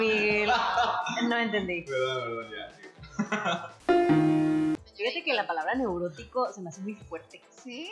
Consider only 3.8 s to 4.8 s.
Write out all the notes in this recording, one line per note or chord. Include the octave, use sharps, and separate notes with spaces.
F4
D#3